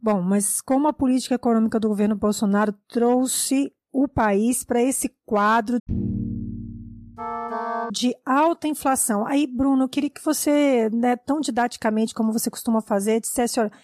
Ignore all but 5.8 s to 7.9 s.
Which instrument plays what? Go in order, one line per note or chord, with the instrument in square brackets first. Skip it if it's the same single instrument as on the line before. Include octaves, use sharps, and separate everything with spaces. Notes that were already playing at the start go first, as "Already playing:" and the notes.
[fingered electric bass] E1 G2 A#2
[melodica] A#3 A4
A3 A#3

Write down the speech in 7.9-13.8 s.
de alta inflação. Aí, Bruno, eu queria que você, né, tão didaticamente como você costuma fazer, dissesse, olha,